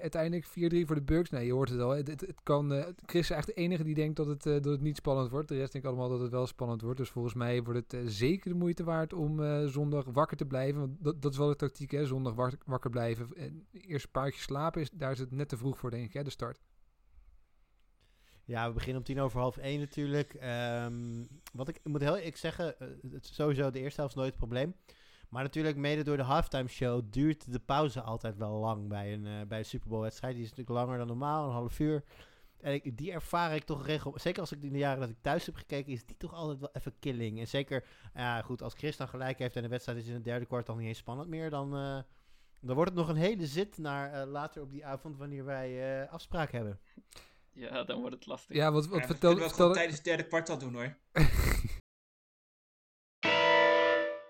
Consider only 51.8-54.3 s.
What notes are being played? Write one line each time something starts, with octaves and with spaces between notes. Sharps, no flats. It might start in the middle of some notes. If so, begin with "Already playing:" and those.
A3 E4 A#4 B4 D5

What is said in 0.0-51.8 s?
Uiteindelijk 4-3 voor de Bucks. Nee, je hoort het al. Het, het, kan, eh, Chris is echt de enige die denkt dat het, eh, dat het niet spannend wordt. De rest denkt allemaal dat het wel spannend wordt. Dus volgens mij wordt het zeker de moeite waard om zondag wakker te blijven. Want dat, dat is wel de tactiek, hè. Zondag wak- wakker blijven. En eerst een paar slapen, is, daar is het net te vroeg voor, denk ik, hè, de start. Ja, we beginnen om tien over half één natuurlijk. Ehm, wat ik, moet heel eerlijk zeggen, sowieso de eerste helft nooit het probleem. Maar natuurlijk mede door de halftime show duurt de pauze altijd wel lang bij een, eh, bij een Super Bowl wedstrijd. Die is natuurlijk langer dan normaal, een half uur. En ik, die ervaar ik toch regel. Zeker als ik in de jaren dat ik thuis heb gekeken, is die toch altijd wel even killing. En zeker, ja goed, als Chris dan gelijk heeft en de wedstrijd is in het derde kwart al niet eens spannend meer, dan, eh, dan wordt het nog een hele zit naar eh, later op die avond wanneer wij eh, afspraak hebben. Ja, dan wordt het lastig. Ja, wat, wat Ja, dat vertel, we vertel, tijdens het derde kwart al doen hoor. Ja.